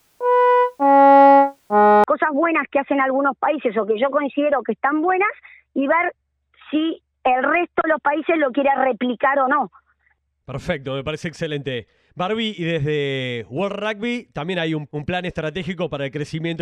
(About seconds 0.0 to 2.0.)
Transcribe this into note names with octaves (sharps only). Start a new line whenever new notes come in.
B4
C#4
G#3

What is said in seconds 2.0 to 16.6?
cosas buenas que hacen algunos países o que yo considero que están buenas y ver si el resto de los países lo quiere replicar o no. Perfecto, me parece excelente. Barbie, y desde World Rugby también hay un, un plan estratégico para el crecimiento